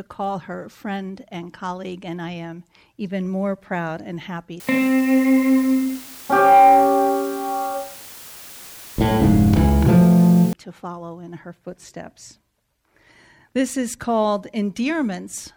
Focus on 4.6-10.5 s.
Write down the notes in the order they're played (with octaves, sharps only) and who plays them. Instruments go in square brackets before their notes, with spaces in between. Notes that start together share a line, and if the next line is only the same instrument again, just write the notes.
[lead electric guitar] C4
[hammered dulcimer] C#4 G4
[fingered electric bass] B1 A2
F1 G#2 C#3
C#2 E3
B2 E3 F3 A3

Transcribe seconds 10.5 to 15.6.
to follow in her footsteps. This is called Endearments